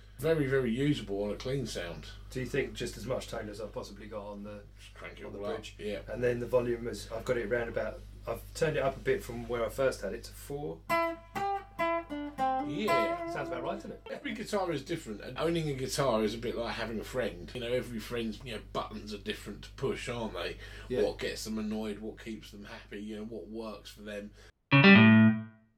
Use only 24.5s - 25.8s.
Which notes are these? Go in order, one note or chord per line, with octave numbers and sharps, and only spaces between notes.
C#3
G3
A2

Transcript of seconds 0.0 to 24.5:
very, very usable on a clean sound. Do you think just as much tone as I've possibly got on the Just crank it On the all up. bridge. Yeah. and then the volume is I've got it round about I've turned it up a bit from where I first had it to four. Yeah. Sounds about right, doesn't it? Every guitar is different, and owning a guitar is a bit like having a friend. You know, every friend's you know buttons are different to push, aren't they? Yeah. What gets them annoyed, what keeps them happy, you know, what works for them,